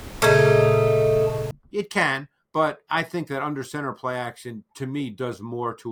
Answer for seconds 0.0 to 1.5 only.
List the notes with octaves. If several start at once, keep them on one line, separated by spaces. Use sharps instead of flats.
A#2 C#3 A3 D#4 G#4